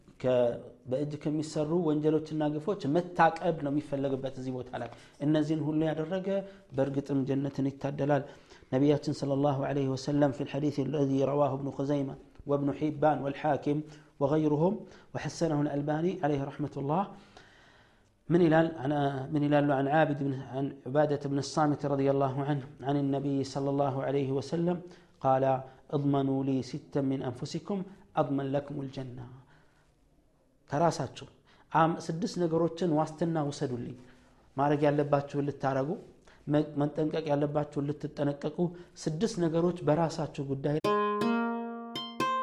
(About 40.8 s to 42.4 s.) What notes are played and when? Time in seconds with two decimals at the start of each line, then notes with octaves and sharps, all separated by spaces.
40.84 G#3
41.21 A#3
41.95 C6
42.20 C5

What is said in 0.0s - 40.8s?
በእጅ ከሚሰሩ ወንጀሎችና ግፎች መታቀብ ነው የሚፈለግበት እዚህ ቦታ ላይ እነዚህን ሁሉ ያደረገ በእርግጥም ጀነትን ይታደላል ነቢያችን صلى الله عليه وسلم في الحديث الذي رواه ابن خزيمة وابن حبان والحاكم وغيرهم وحسنه الألباني عليه رحمة الله من إلى من إلى عن عابد بن عن عبادة بن الصامت رضي الله عنه عن النبي صلى الله عليه وسلم قال اضمنوا لي ستا من أنفسكم أضمن لكم الجنة ከራሳችሁ ስድስት ነገሮችን ዋስትና ውሰዱልኝ። ማድረግ ያለባችሁን ልታረጉ መጠንቀቅ ያለባችሁ ልትጠነቀቁ ስድስት ነገሮች በራሳችሁ ጉዳይ